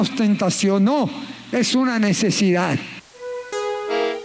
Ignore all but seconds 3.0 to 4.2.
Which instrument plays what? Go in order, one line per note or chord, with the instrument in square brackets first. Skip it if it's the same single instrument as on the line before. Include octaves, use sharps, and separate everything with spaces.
[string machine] B4
[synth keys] G#4
[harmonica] A#3 E4 F5 [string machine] A#4 G5